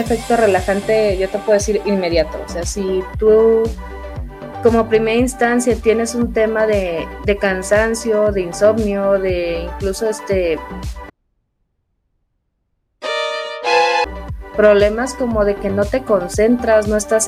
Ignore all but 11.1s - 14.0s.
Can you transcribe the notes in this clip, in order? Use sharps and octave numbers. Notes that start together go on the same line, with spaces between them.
A#4 D5 D#5
F4 B4 C5 G#5 A5